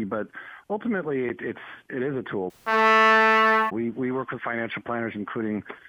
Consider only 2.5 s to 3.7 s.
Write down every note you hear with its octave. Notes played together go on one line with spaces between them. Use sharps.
A3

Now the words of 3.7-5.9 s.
We we work with financial planners, including